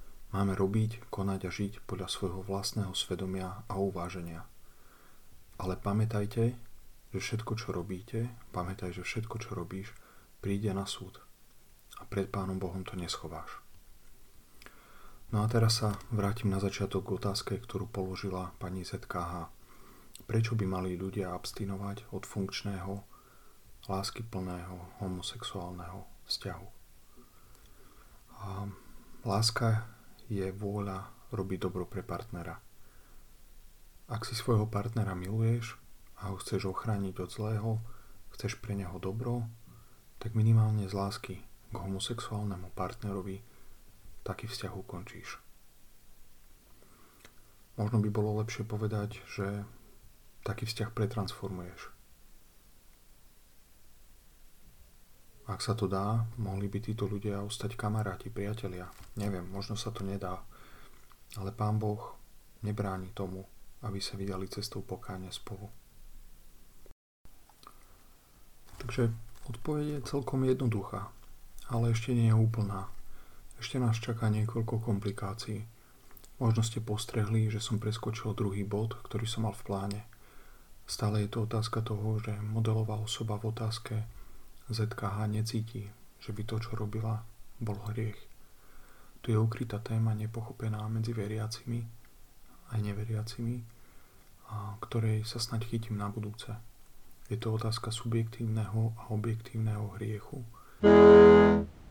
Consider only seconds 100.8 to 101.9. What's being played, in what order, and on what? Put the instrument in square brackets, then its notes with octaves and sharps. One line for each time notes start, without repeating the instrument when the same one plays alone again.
[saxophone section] E2 G#3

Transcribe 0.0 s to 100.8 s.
Máme robiť, konať a žiť podľa svojho vlastného svedomia a uváženia. Ale pamätajte, že všetko, čo robíte, pamätaj, že všetko, čo robíš, príde na súd a pred Pánom Bohom to neschováš. No a teraz sa vrátim na začiatok k otázke, ktorú položila pani ZKH. Prečo by mali ľudia abstinovať od funkčného, láskyplného, homosexuálneho vzťahu? A láska je vôľa robiť dobro pre partnera. Ak si svojho partnera miluješ a ho chceš ochrániť od zlého, chceš pre neho dobro, tak minimálne z lásky k homosexuálnemu partnerovi taký vzťah ukončíš. Možno by bolo lepšie povedať, že taký vzťah pretransformuješ. Ak sa to dá, mohli by títo ľudia ostať kamaráti, priatelia. Neviem, možno sa to nedá. Ale Pán Boh nebráni tomu, aby sa vydali cestou pokáňa spolu. Takže Odpoveď je celkom jednoduchá, ale ešte nie je úplná. Ešte nás čaká niekoľko komplikácií. Možno ste postrehli, že som preskočil druhý bod, ktorý som mal v pláne. Stále je to otázka toho, že modelová osoba v otázke ZKH necíti, že by to, čo robila, bol hriech. Tu je ukrytá téma nepochopená medzi veriacimi aj neveriacimi, a ktorej sa snaď chytím na budúce. Je to otázka subjektívneho a objektívneho hriechu